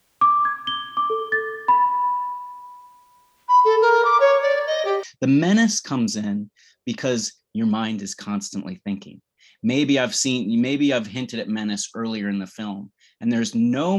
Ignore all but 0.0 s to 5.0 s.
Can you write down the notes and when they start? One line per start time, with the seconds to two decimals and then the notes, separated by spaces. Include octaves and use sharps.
0.21 D6
0.45 G#6
0.67 G7
0.97 D6
1.10 A4
1.32 A6
1.68 B5
3.48 B5
3.64 A4
3.82 A#4
4.04 D6
4.20 C#5
4.42 D5
4.67 D#5
4.85 G4